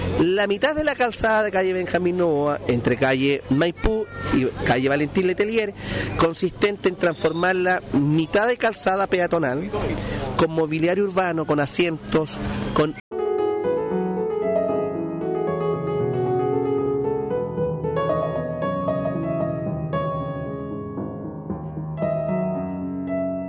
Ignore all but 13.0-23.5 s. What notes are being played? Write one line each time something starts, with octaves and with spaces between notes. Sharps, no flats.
A3 F#4
G#4
F#4
A2 G#4
A1 B4
A4
F#3 F#4
A3 A4
G#4
F#2 E5
D#5
G#1 G#4
E3
A3 F#4
G#4
E2 C#5
G#4
F#1 G#4
G#4
B2 F#4
F#4
C#4 F#4
G#4
C#3 A4
G#4
C#2 G#4
G#3 A4
E1 B4
D#2 B4
E1 A4
C#5
D#3 D#5
D#5
B3 D#5
F#2 C#5
F#1 D#5
D#5
E3
E5
E1 D#5
D#2
E1 C#5
C#3
G#3
G#2
G#1
D#3
D#2
D#3
E5
D#2 D#5
F#3 E5
F#2
C#3
F#2 E5